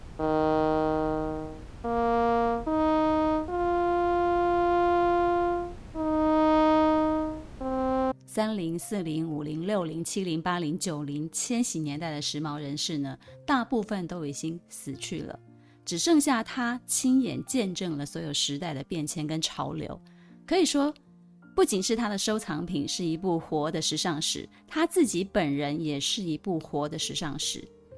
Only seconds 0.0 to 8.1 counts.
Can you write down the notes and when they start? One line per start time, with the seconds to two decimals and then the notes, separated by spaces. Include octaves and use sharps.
0.20 D#3
1.85 A#3
2.68 D#4
3.49 F4
5.96 D#4
7.61 C4